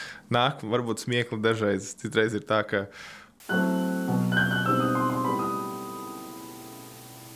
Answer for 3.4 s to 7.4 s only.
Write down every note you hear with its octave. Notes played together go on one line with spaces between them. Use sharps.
A2 F#3 A3 C4 F#6
B2 F#3 B3
F#6
G6
F#6
B2 G3 C4 D#4 E6
D#6
C6
C6
A2 G3 B3 B5
D#6